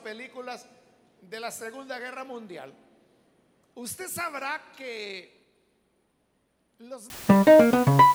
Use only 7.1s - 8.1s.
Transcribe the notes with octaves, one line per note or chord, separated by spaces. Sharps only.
G3
D#4
A#3
B3
C#3
B5